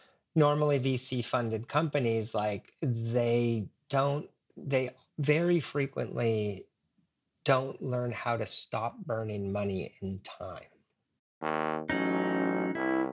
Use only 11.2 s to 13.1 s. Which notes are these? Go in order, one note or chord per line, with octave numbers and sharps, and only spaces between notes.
D#2
A1 F#3 C#4 D#4
C2 E4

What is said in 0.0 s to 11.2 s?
Normally, VC funded companies like they don't, they very frequently don't learn how to stop burning money in time.